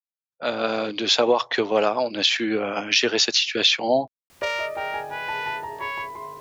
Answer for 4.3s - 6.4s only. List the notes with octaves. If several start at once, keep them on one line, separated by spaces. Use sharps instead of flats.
A#4 D5
D#5
A#4 G5
G#5
B4 G#5
A5
A5
A#5
C#5 B5
B5
C6